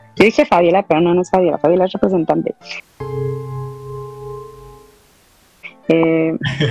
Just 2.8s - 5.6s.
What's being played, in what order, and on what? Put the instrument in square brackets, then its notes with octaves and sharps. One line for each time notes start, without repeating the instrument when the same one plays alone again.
[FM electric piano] G1 C3 G#4 A4 G#5 C6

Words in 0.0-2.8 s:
Yo dije Fabiola, pero no, no es Fabiola, Fabiola es representante.